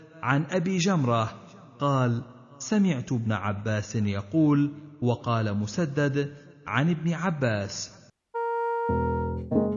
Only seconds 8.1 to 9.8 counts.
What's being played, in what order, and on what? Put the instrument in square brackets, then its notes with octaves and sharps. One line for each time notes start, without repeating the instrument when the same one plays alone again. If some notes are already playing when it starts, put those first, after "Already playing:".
[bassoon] A#4
[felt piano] E1
[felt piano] F#1 G#3 [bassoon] D#3